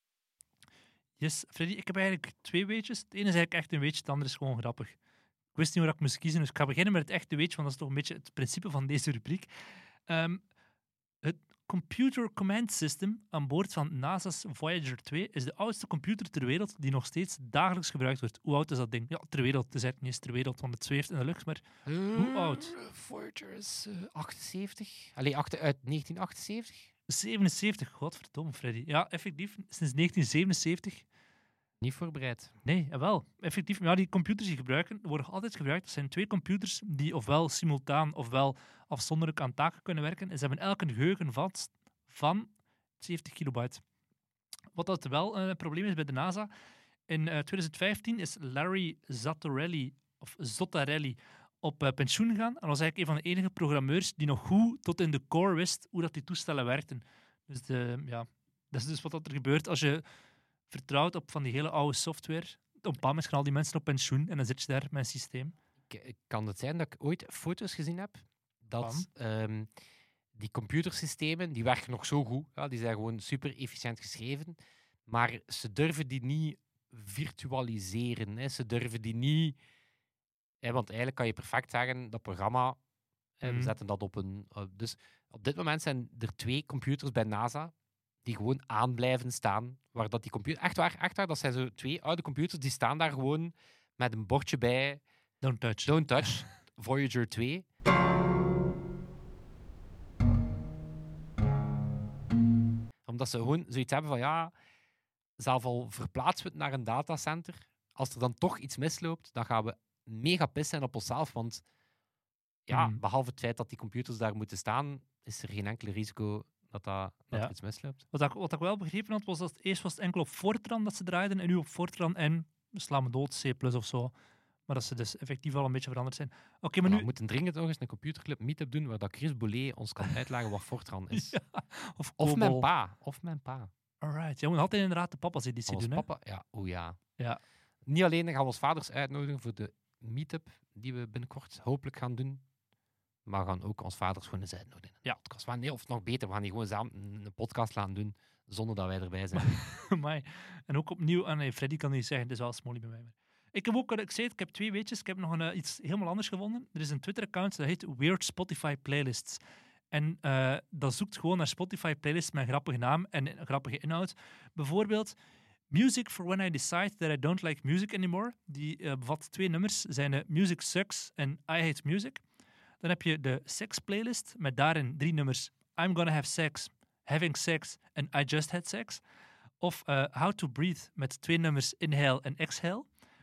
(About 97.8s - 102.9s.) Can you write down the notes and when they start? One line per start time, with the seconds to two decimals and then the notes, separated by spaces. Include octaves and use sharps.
97.86 C#2 F3 F#3
100.20 F#1 B2
100.34 D#3
101.38 G#2 C#3
102.30 A2 A#3